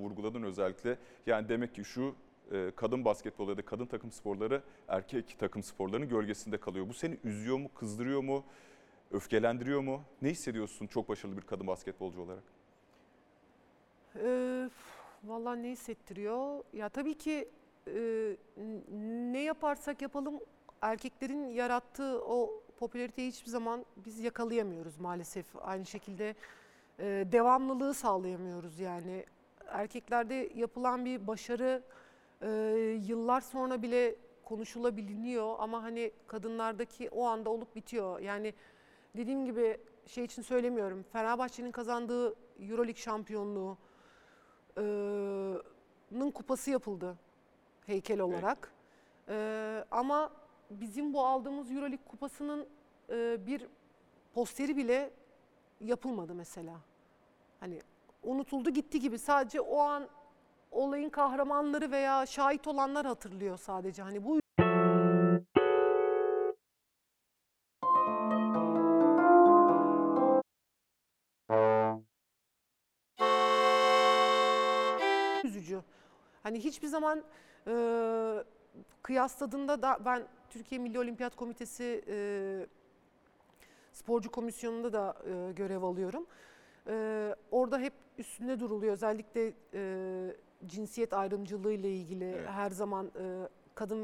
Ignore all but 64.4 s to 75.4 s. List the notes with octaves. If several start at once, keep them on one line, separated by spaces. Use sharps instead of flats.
F3 F#3 A4 E5 C#6
F#4 G#4 A4 B4 C#5
C6
D#5
A3
D#5
E3
E4
D4
F4
G#3
E3
C4
A2
A3 F#4 A4 C5 F#5
E4 G4 E5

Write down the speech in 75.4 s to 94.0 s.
üzücü. Hani hiçbir zaman e, kıyasladığında da ben Türkiye Milli Olimpiyat Komitesi e, sporcu komisyonunda da e, görev alıyorum. E, orada hep üstünde duruluyor. Özellikle e, cinsiyet ayrımcılığı ile ilgili Evet. her zaman e, kadın